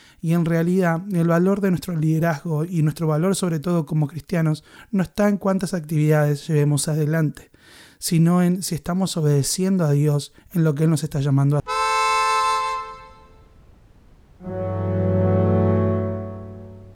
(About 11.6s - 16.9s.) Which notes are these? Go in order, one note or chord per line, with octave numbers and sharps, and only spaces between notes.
A4 C5
G2 E3 F#3 A3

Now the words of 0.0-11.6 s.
Y en realidad el valor de nuestro liderazgo y nuestro valor sobre todo como cristianos no está en cuántas actividades llevemos adelante, sino en si estamos obedeciendo a Dios en lo que Él nos está llamando a